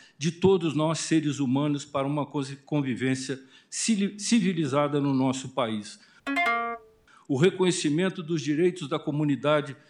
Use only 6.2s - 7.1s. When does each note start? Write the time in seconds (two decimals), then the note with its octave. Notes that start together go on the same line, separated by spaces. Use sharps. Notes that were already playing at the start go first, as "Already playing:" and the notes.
6.27 C#4
6.36 F4
6.46 A#3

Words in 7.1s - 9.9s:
O reconhecimento dos direitos da comunidade